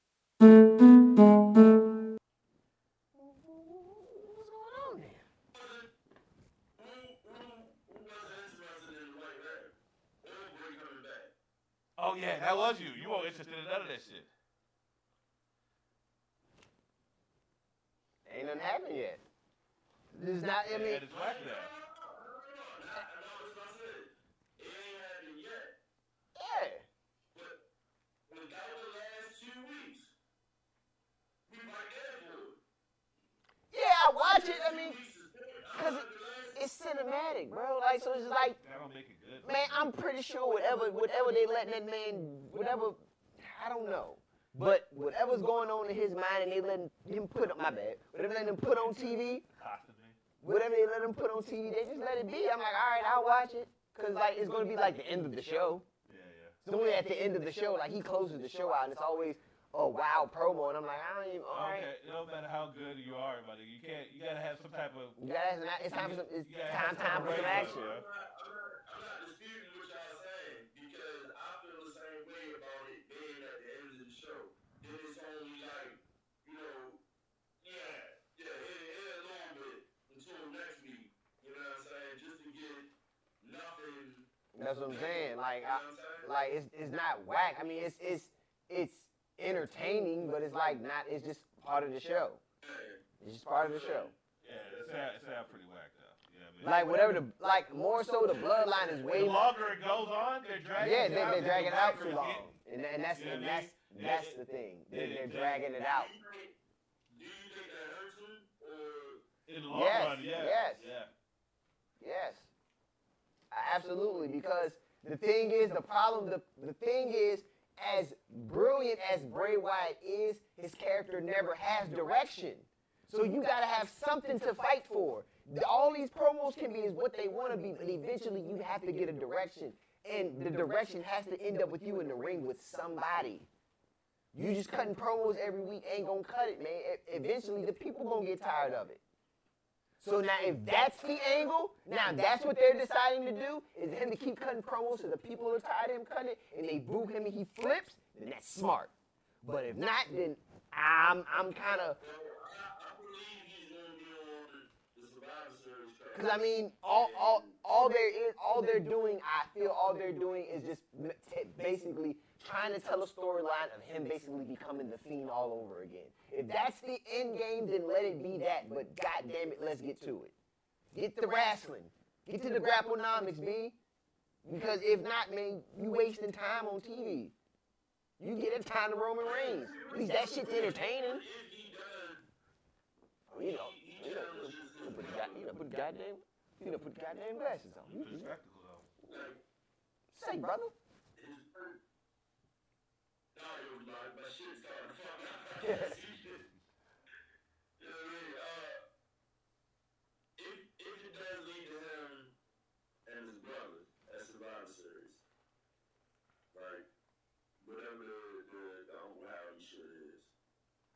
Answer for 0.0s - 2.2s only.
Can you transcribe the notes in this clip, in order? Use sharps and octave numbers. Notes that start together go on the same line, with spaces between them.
A3
B3
G#3
A3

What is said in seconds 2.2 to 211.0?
What's going on there? Who, who, who wasn't interested in white bag? Or coming back? Oh yeah, that was you. You weren't interested in none of that shit. Ain't nothing happened yet. This is not. I And mean, it's whack No, no, now. no, no, no, not, no, that's what I said. It ain't happened yet. yeah. But without the last two weeks, we right there for it. Yeah, I watch it. I mean, Two weeks is good. I cause like the last- it's cinematic, bro. Like, so it's just like, That don't make it good. man, I'm pretty sure whatever, whatever they letting that man, whatever, I don't know. But whatever's going on in his mind and they letting him put on, my bad, whatever they letting him put on TV, Costing whatever they let him put on TV, they just let it be. I'm like, all right, I'll watch it. Cause like, it's gonna be like the end of the show. Yeah, yeah. It's only at the end of the show, like he closes the show out and it's always Oh, a wild promo. And I'm like, I don't even, all right. Okay, it don't matter how good you are, buddy. You can't. You gotta have some type of. You gotta, it's time for some, it's gotta time, time for some action. I'm not, I'm, not, disputing what y'all saying because I feel the same way about it being at the end of the show. Then it's only like, you know, yeah, yeah, it, it a little bit until next week. You know what I'm saying? Just to get nothing. That's what I'm saying. Like, I, I'm saying? like it's it's not whack. I mean, it's it's it's entertaining, but it's like not. It's just part of the show. Yeah. It's just part of the show. Yeah, it sound, it sound pretty whack though. Yeah, man. Like whatever the like more so the bloodline is way the longer it goes on, they're dragging. yeah it they, out, they and drag the it out too long, and, and that's You and that's mean? that's Yeah, the thing. yeah, They're, they're yeah. dragging it out. Do you think that hurts him? Or uh, In the long Yes, run, yeah. yes. Yeah. Yes, absolutely. Because the thing is, the problem, the, the thing is, as brilliant as Bray Wyatt is, his character never has direction. So you gotta have something to fight for. All these promos can be is what they want to be, but eventually you have to get a direction, and the direction has to end up with you in the ring with somebody. You just cutting promos every week ain't gonna cut it, man. Eventually, the people gonna get tired of it. So now, if that's the angle, now that's what they're deciding to do is him to keep cutting promos so the people are tired of him cutting it and they boo him and he flips. Then that's smart. But if not, then I'm I'm kind of Well, I, I believe he's going to be on the Survivor Series track. Because I mean all all all there is all they're doing. I feel all they're doing is just t- basically trying to tell a storyline of him basically becoming the fiend all over again. If that's the end game, then let it be that. But god damn it, let's get to it. Get the wrestling. Get to the grapplenomics, B. Because if not, man, you wasting time on TV. You get a time to Roman Reigns. At least that shit's entertaining. If he does, you know, you know, you know, put you know, put goddamn, you know, put goddamn glasses on. You, you, say, brother. up. you know what I mean? Uh, if, if it does lead to him and his brother Series, right? Whatever the, the, the Uncle Howdy shit is,